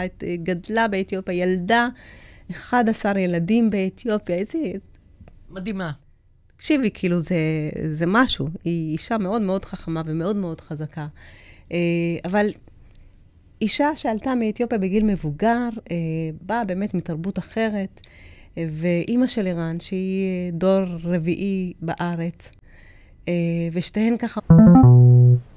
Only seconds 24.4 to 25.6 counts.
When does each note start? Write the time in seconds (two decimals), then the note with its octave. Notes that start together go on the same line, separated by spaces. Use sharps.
24.50 E3
24.58 A3
24.67 F3
24.75 C4
24.83 B2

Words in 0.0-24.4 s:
את, גדלה באתיופיה, ילדה 11 ילדים באתיופיה, איזה... מדהימה. תקשיבי, כאילו, זה, זה משהו. היא אישה מאוד מאוד חכמה ומאוד מאוד חזקה. אה, אבל אישה שעלתה מאתיופיה בגיל מבוגר, אה, באה באמת מתרבות אחרת, ואימא של ערן, שהיא דור רביעי בארץ, אה, ושתיהן ככה